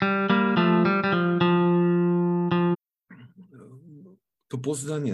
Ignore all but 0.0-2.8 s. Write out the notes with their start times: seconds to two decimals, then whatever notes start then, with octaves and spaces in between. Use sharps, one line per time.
0.02 G3
0.30 G3 A#3
0.57 F3 A3
0.85 G3
1.04 G3
1.12 F3
1.41 F3
2.51 F3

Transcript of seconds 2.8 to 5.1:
um, to poznanie